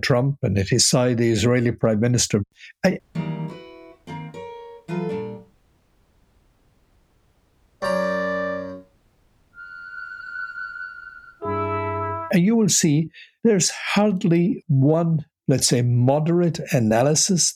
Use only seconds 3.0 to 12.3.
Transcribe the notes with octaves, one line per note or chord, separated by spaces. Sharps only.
D#3 E3 F#3 G3 A#3 D#4
E4 F#4 B4
D#3 A#3 C4
A#4 C#5
E3 F#3 F4 A4 B4
A#2 G3 D4
F#2 D5 A#5
F6 F#6
G2 E4 G#4 A4 E6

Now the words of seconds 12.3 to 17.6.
you will see there's hardly one, let's say, moderate analysis